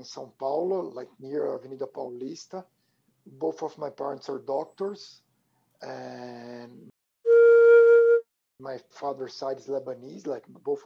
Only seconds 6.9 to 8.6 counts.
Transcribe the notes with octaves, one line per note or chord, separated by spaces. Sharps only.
A#4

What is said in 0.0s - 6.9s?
Sao Paulo, like near Avenida Paulista. Both of my parents are doctors and